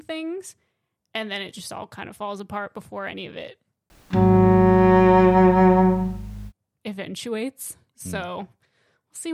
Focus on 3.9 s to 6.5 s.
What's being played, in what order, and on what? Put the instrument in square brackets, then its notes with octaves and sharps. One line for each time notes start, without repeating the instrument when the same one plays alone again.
[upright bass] G#1 [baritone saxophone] F#3